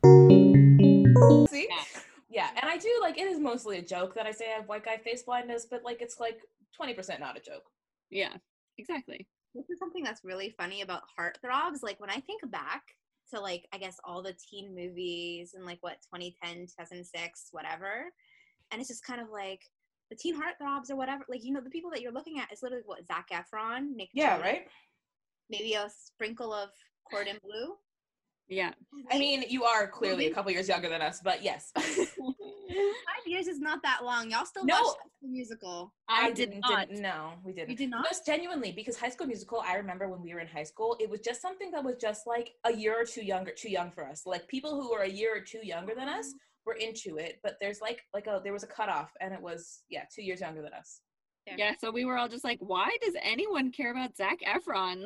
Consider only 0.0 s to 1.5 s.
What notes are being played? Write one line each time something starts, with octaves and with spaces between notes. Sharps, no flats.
C#3 F#4 A#4
G3 C#4
C#3
G3 C#4
B2
B4
A#4 C#5
A#3 D4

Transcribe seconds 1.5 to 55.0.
See? Yeah. Yeah, and I do like it is mostly a joke that I say I have white guy face blindness, but like it's like 20% not a joke. Yeah, exactly. This is something that's really funny about heartthrobs. Like when I think back to like I guess all the teen movies and like what 2010, 2006, whatever, and it's just kind of like the teen heartthrobs or whatever. Like you know the people that you're looking at is literally what Zac Efron, Nick. Yeah, Jonas, right? Maybe a sprinkle of Corbin Bleu. Yeah. I mean, you are clearly a couple years younger than us, but yes. Five years is not that long. Y'all still No. watch High School musical? I, did not. Didn't, no, we didn't. You did not? Just genuinely, because High School Musical, I remember when we were in high school, it was just something that was just like a year or two younger, too young for us. Like people who were a year or two younger than us mm-hmm. Were into it, but there's like like a there was a cutoff, and it was yeah, two years younger than us. Yeah, so we were all just like, why does anyone care about Zac Efron?